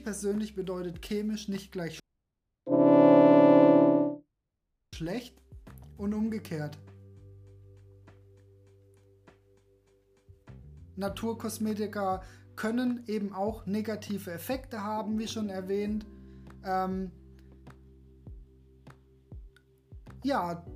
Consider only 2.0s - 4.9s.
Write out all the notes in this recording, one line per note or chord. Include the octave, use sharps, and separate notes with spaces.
C3 E3 C#4 D4 E4 C5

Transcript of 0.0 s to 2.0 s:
persönlich bedeutet chemisch nicht gleich